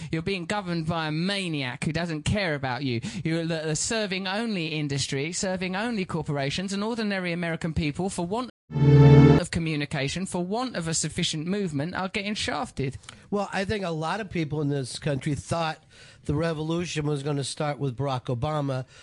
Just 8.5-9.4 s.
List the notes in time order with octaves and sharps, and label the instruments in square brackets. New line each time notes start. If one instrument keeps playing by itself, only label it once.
[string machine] D#2 C#3 A4